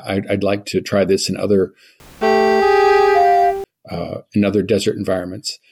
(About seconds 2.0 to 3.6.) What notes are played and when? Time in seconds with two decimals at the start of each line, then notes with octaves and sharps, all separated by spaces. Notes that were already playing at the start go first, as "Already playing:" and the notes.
2.22 A3 G4
2.62 G#4
3.15 F5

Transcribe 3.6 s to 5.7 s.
uh, in other desert environments.